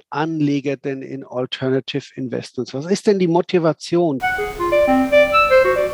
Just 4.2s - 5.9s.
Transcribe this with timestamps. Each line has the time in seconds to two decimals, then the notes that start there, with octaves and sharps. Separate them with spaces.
4.23 F#5
4.38 G#4
4.59 F4
4.72 D5
4.87 C4
5.12 D5
5.34 E6
5.50 C5
5.65 F#4
5.76 D5